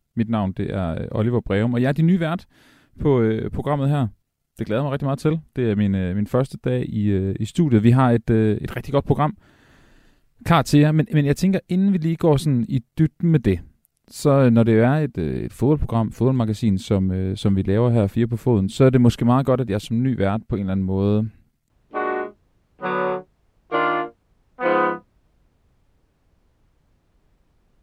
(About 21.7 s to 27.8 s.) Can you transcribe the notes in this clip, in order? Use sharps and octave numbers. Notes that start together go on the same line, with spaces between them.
A#2 G#3 D4 F#4
D3 F#3 B3
D#3 A#3 D4 F4
G#2 F3 B3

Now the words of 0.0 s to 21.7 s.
Mit navn det er øh, Oliver Breum, og jeg er din nye vært på øh, programmet her. Det glæder mig rigtig meget til. Det er min, øh, min første dag i, øh, i studiet. Vi har et, øh, et rigtig godt program klar til jer, men, men jeg tænker, inden vi lige går sådan i dybden med det, så øh, når det er et, øh, et fodboldprogram, fodboldmagasin, som, øh, som vi laver her Fire på Foden, så er det måske meget godt, at jeg som ny vært på en eller anden måde,